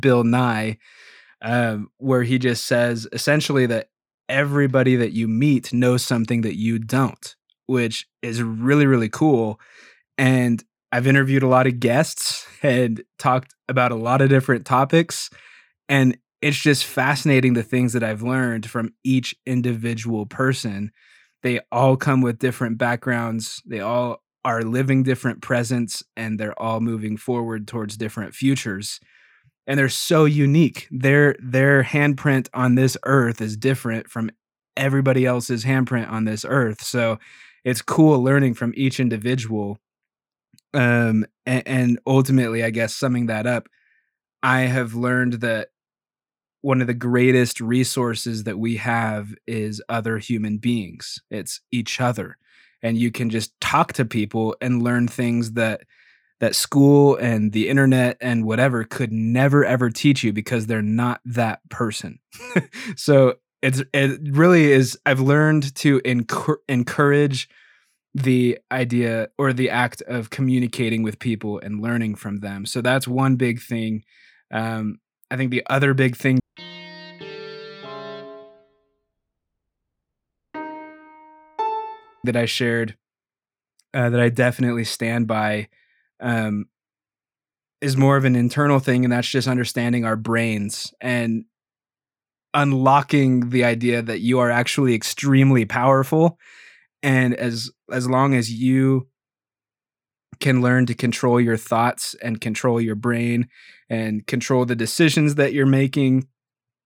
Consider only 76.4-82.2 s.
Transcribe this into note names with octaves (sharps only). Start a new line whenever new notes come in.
F3 D#4
D#3 G3 G4 A4
C#3 C#4 G#4 E5 C6
D#4
A4 A5